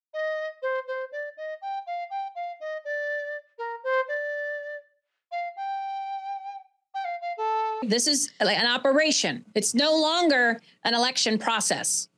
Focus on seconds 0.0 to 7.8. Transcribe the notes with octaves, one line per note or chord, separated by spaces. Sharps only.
D#5
C5
C5
D5
D#5
G5
F5
G5
F5
D#5
D5
A#4
C5
D5
F5
G5
G5
F5
F5
A4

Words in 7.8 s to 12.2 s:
this is like an operation. It's no longer an election process.